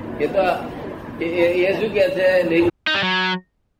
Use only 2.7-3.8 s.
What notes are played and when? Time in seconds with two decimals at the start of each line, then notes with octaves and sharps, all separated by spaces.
2.87 D#4
2.95 G3
3.02 F#3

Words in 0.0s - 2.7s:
એ તો એ- શું કે છે?